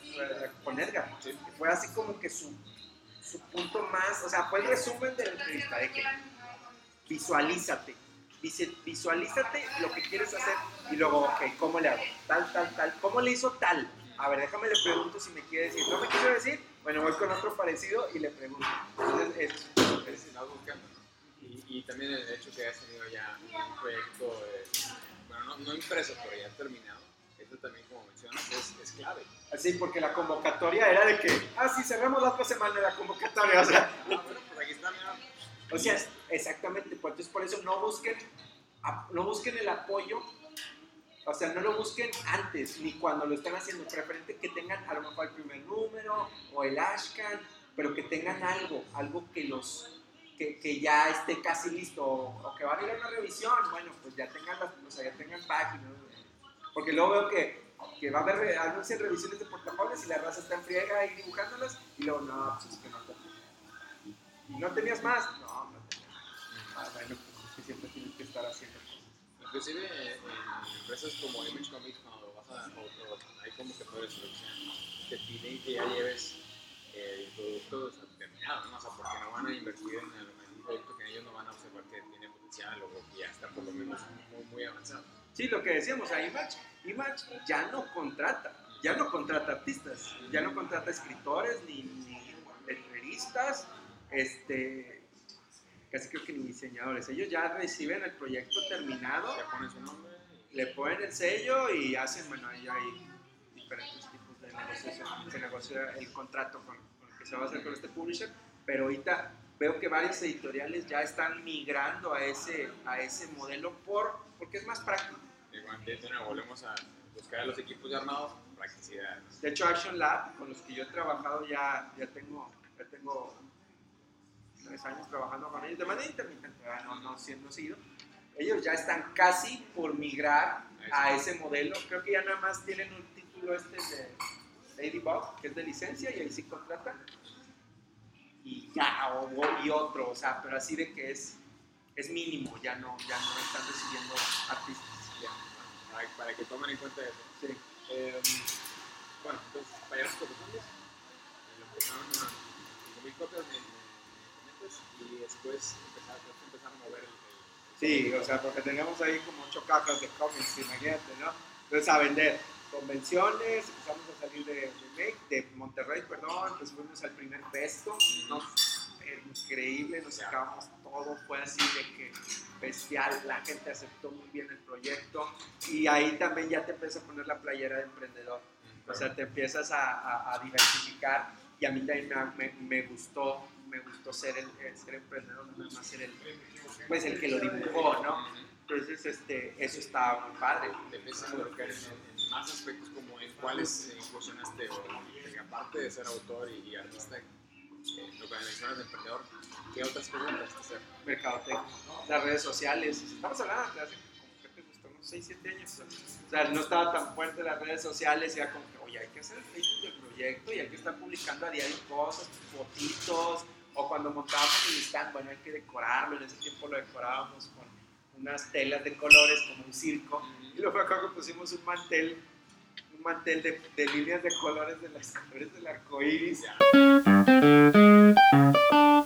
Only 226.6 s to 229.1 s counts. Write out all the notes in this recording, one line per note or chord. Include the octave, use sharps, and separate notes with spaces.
C#5
C#4
G2
C4
D3
G#3
G5
C#3
D5
D4